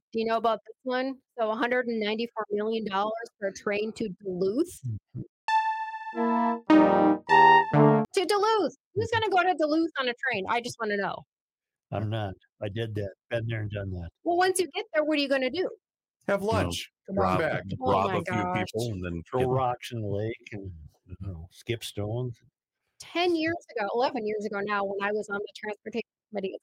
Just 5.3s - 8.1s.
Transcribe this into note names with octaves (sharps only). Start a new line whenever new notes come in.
A5
A#3 E4
F2 A#2 G3 D#4
E2 G4 A5 A#5
D3 A3 A#3